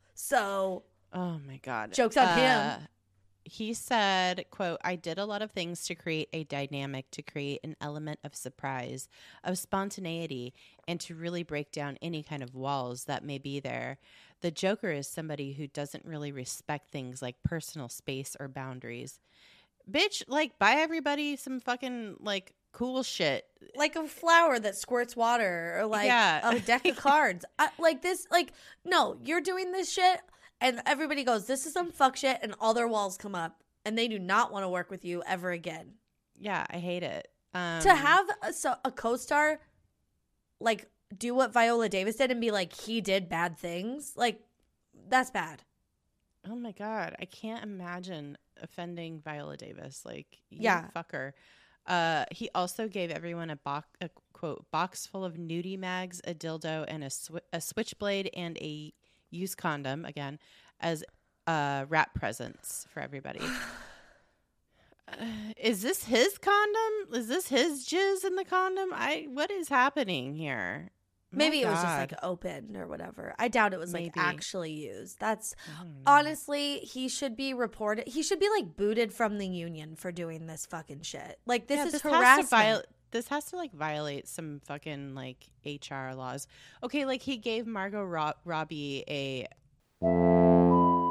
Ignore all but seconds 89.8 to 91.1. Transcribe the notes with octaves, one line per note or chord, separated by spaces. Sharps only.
F2 E5
B5